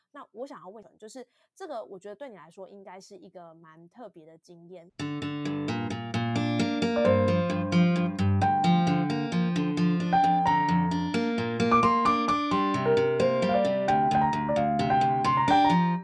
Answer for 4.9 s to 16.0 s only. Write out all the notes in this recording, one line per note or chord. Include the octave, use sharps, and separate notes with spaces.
D3
D3
G2
A#2
A#2
A#2
D4
A#3
A#3
D5
G2 C5
F3
G2
F3
G2
G2
D2 G5
F3
D3
A#3
F3
D3
F3
D4
G5
F2
D3 A#5
F2
D4
A#3
A#2
A#3
D6
A#3 C6
D4 D6
D4 D6
G3 C6
C3
A#4
C3
A#3 C5
G3
F5
D5
C3
D2 G5
D2 G5
A#5
D2
D5
D2 F5
C3
G5
D2
C3 C6
A#5
D4 G5
A#5
F3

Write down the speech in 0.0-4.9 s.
那我想要问，就是这个，我觉得对你来说应该是一个蛮特别的经验。